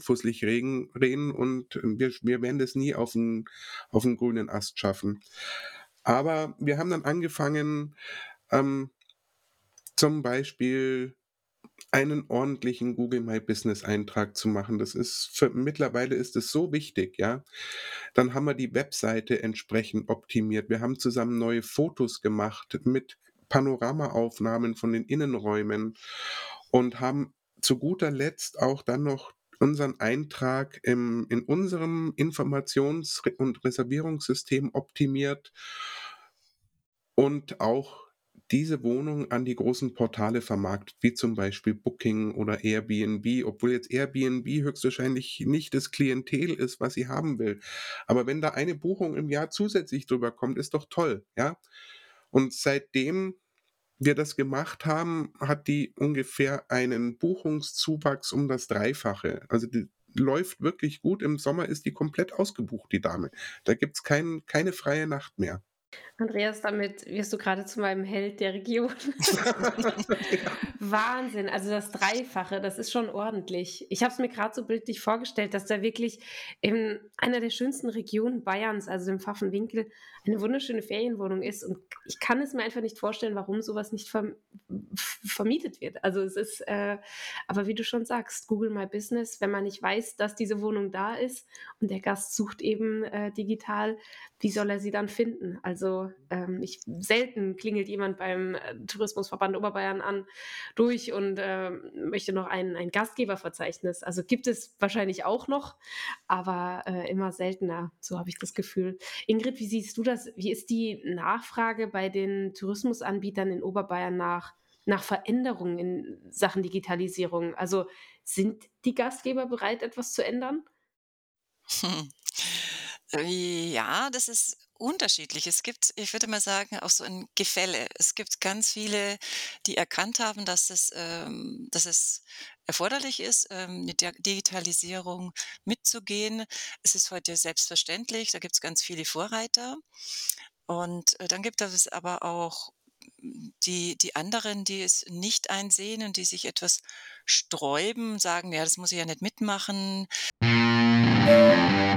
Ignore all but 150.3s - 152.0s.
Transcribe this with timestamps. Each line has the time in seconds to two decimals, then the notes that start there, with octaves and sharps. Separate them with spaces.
150.42 A#2
151.04 F2
151.15 G2
151.27 A2 D5
151.48 F2
151.69 G2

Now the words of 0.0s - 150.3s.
fusselig reden, reden und wir, wir werden das nie auf den, auf den grünen Ast schaffen. Aber wir haben dann angefangen, ähm, zum Beispiel einen ordentlichen Google My Business Eintrag zu machen. Das ist für, mittlerweile ist es so wichtig, ja. Dann haben wir die Webseite entsprechend optimiert. Wir haben zusammen neue Fotos gemacht mit Panoramaaufnahmen von den Innenräumen und haben zu guter Letzt auch dann noch unseren Eintrag im, in unserem Informations- und Reservierungssystem optimiert und auch diese Wohnung an die großen Portale vermarktet, wie zum Beispiel Booking oder Airbnb, obwohl jetzt Airbnb höchstwahrscheinlich nicht das Klientel ist, was sie haben will. Aber wenn da eine Buchung im Jahr zusätzlich drüber kommt, ist doch toll, ja. Und seitdem wir das gemacht haben, hat die ungefähr einen Buchungszuwachs um das Dreifache. Also die läuft wirklich gut. Im Sommer ist die komplett ausgebucht, die Dame. Da gibt's kein, keine freie Nacht mehr. Andreas, damit wirst du gerade zu meinem Held der Region. Wahnsinn, also das Dreifache, das ist schon ordentlich. Ich habe es mir gerade so bildlich vorgestellt, dass da wirklich in einer der schönsten Regionen Bayerns, also im Pfaffenwinkel, eine wunderschöne Ferienwohnung ist. Und ich kann es mir einfach nicht vorstellen, warum sowas nicht verm vermietet wird. Also es ist, äh, aber wie du schon sagst, Google My Business, wenn man nicht weiß, dass diese Wohnung da ist und der Gast sucht eben äh, digital, wie soll er sie dann finden? Also ähm, ich, selten klingelt jemand beim äh, Tourismusverband Oberbayern an durch und äh, möchte noch ein, ein Gastgeberverzeichnis. Also gibt es wahrscheinlich auch noch, aber äh, immer seltener, so habe ich das Gefühl. Ingrid, wie siehst du das? Wie ist die Nachfrage bei den Tourismusanbietern in Oberbayern nach, nach Veränderungen in Sachen Digitalisierung? Also sind die Gastgeber bereit, etwas zu ändern? Hm. Ja, das ist unterschiedlich. Es gibt, ich würde mal sagen, auch so ein Gefälle. Es gibt ganz viele, die erkannt haben, dass es, ähm, dass es erforderlich ist, ähm, mit der Digitalisierung mitzugehen. Es ist heute selbstverständlich. Da gibt es ganz viele Vorreiter. Und äh, dann gibt es aber auch die, die anderen, die es nicht einsehen und die sich etwas sträuben, sagen, ja, das muss ich ja nicht mitmachen,